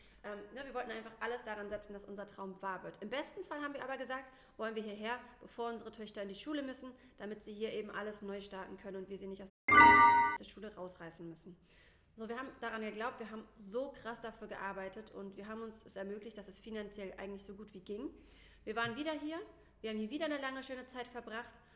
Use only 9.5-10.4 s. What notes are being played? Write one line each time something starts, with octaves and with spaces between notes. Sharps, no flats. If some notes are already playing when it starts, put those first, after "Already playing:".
A#5 D6 F#6 B6 C7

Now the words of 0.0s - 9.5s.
Ähm, ne, wir wollten einfach alles daran setzen, dass unser Traum wahr wird. Im besten Fall haben wir aber gesagt, wollen wir hierher, bevor unsere Töchter in die Schule müssen, damit sie hier eben alles neu starten können und wir sie nicht aus